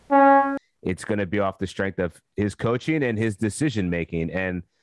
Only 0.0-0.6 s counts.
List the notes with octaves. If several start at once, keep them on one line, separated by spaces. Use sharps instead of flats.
C#4